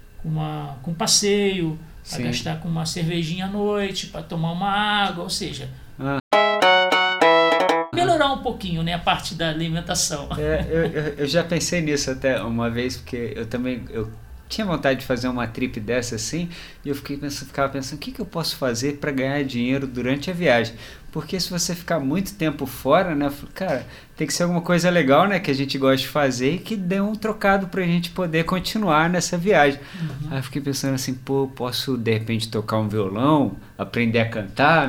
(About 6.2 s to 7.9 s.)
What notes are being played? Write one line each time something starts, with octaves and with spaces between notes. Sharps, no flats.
G#3 E5
F#3 F#5
F#3 F#5
E3 E5
E3
F#3
E3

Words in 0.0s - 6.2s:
com, uma, com passeio, para gastar com uma cervejinha à noite, para tomar uma água, ou seja, uhum.